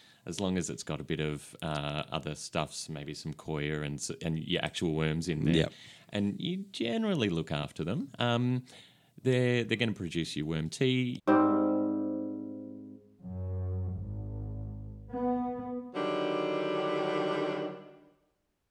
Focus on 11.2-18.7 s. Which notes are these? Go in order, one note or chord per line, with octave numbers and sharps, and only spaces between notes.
G#2 G3 C4
F#2
G#1
B3
D3 D#3 F#3 G3 D4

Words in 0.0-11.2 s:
As long as it's got a bit of uh, other stuffs, maybe some coir and and your actual worms in there, Yep. and you generally look after them. Um, they're they're going to produce your worm tea.